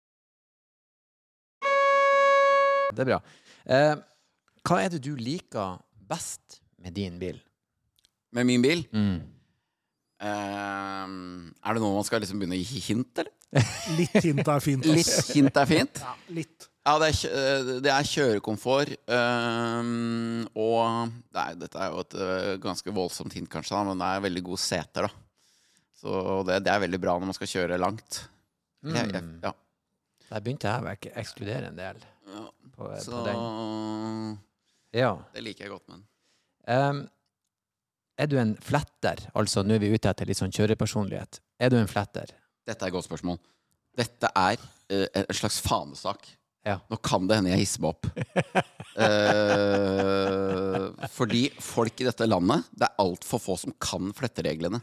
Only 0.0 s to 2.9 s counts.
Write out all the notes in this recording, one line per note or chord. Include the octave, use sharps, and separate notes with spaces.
C#5